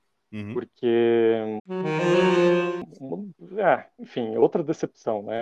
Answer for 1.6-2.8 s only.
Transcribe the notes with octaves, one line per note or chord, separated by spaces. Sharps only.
F#3
D#3
F3
F#3
F3